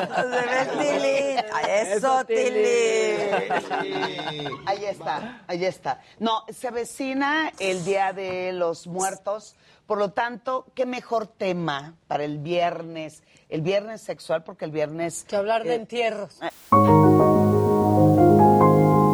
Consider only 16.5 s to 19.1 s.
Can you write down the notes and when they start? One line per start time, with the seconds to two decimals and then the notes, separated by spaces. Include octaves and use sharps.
16.72 G#2 C#5 C#6
16.87 D#3 A#4 A#5
17.03 D#3 F#4 F#5
17.19 G#2 D#4 D#5
17.35 G#2
17.51 G#3
17.67 G#2
17.81 G#2
17.97 D#3 C5
18.14 D#3 F4 F5
18.29 G#3
18.39 G#4 G#5
18.45 C4
18.60 D#3 C5 C6
18.76 D#3
18.92 G#3